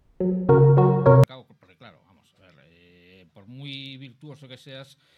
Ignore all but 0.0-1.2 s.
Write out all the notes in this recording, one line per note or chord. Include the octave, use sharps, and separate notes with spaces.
F#3
C#3 F#4 A#4
F#3 F#4 A#4
C3 A#4 C#5